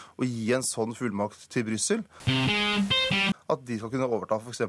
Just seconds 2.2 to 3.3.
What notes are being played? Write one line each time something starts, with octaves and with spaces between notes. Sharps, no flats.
C3
G#3
C5
G3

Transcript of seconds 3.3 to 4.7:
at de skal kunne overta f.eks.